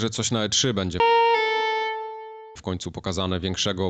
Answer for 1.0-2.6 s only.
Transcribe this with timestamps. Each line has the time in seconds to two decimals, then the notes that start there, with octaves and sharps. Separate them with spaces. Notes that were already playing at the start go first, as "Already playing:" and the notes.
Already playing: A#4
1.34 A4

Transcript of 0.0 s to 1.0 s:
że coś na E3 będzie